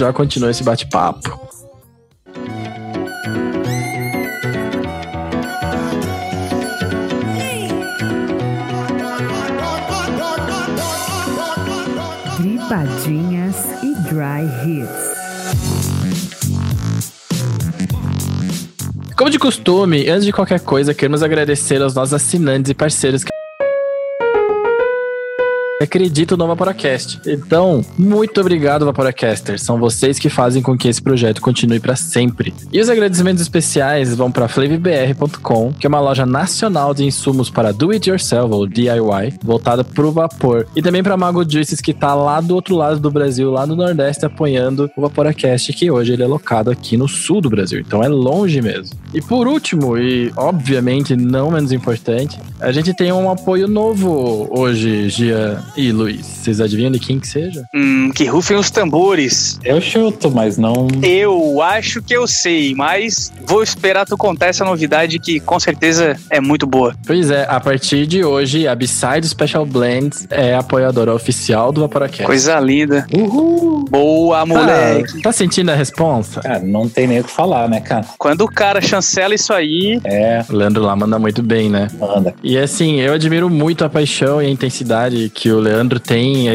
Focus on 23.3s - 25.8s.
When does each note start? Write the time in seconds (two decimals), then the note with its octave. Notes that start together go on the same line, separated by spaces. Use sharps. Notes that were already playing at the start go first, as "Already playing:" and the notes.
Already playing: D#5
23.60 C#5
24.20 A#4
24.34 G#4
24.49 G#4
24.64 A#4
24.79 B4
25.39 B4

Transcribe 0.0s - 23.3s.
já continua esse bate-papo. Como de costume, antes de qualquer coisa, queremos agradecer aos nossos assinantes e parceiros que